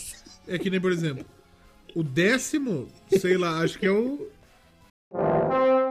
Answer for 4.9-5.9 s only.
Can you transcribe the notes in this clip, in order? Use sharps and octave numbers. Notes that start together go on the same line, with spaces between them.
A1 D#2 F3 G3
C4